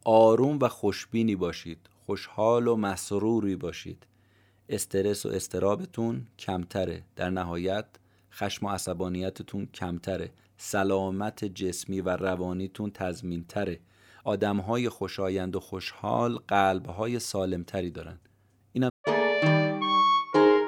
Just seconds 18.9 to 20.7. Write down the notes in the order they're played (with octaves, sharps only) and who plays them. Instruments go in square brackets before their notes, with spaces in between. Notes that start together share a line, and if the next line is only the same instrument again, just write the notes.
[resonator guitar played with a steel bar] A3 A#3 G#4 [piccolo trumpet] D5
[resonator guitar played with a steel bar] D#3 G3
[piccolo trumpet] C#6
[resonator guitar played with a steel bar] D#4 G#4 C5 [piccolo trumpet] A#4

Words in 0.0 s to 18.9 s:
آروم و خوشبینی باشید خوشحال و مسروری باشید استرس و استرابتون کمتره. در نهایت خشم و عصبانیتتون کمتره. سلامت جسمی و روانیتون تضمینتره. آدم های خوشایند و خوشحال قلب های سالمتری دارن. اینم